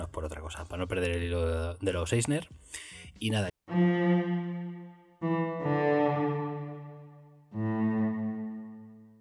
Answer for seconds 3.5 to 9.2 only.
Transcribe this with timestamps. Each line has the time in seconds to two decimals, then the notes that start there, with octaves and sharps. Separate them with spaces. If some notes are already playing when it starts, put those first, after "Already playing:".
3.69 F3
5.22 E3
5.62 D3
7.54 A2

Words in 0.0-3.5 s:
No es por otra cosa, para no perder el hilo de los Eisner. Y nada,